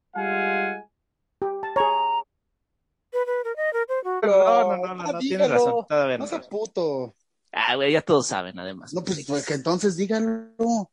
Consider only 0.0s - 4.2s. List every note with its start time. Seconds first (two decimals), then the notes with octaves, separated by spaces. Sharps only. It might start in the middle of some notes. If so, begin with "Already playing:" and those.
0.16 G3 G#3 F4 F5 F#5 G#5
1.42 G4
1.63 A5
1.76 G#4 C#5 A#5
3.13 B4
3.26 B4
3.44 A#4
3.56 D#5
3.73 A#4
3.89 C5
4.04 F#4